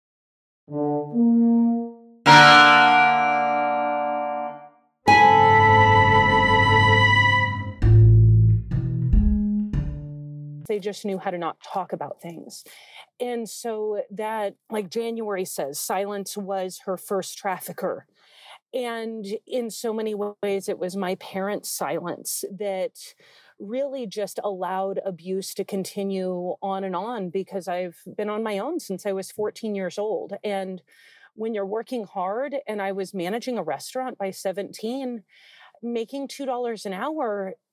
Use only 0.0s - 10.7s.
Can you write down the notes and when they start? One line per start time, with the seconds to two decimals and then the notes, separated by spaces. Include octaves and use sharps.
0.70 D3
1.14 A#3
2.26 D3 A#3 A#4
5.08 F#1 G#2 C4 A4 G#5 B5
7.82 A1 F4
8.71 B2 E3
9.13 G#3
9.73 D3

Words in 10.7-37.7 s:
They just knew how to not talk about things. And so that, like January says, silence was her first trafficker. And in so many ways, it was my parents' silence that really just allowed abuse to continue on and on because I've been on my own since I was 14 years old. And when you're working hard, and I was managing a restaurant by 17, making $2 an hour